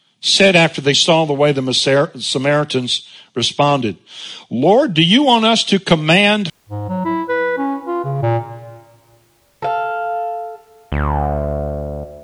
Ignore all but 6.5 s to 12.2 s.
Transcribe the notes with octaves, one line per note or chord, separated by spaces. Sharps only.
G#2
F#3
E4
B4
C#4
F4
C#3
A#2
A4 F5
D2